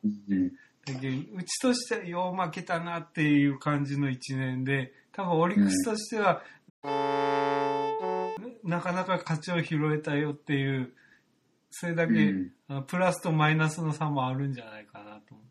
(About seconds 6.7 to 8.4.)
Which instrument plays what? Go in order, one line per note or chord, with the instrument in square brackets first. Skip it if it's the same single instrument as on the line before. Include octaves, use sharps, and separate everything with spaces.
[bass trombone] C#3 [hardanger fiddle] A4
[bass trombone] F#3 [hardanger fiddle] A4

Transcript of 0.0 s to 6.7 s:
うんだけどうちとしてはよう負けたなっていう感じの一年で、多分オリックスとしては、